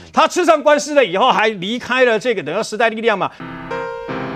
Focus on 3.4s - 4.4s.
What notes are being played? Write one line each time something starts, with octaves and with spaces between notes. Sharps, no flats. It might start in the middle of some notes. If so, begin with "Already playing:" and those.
Already playing: F2 C3 E3
A#4 C5
C#2 C3 E3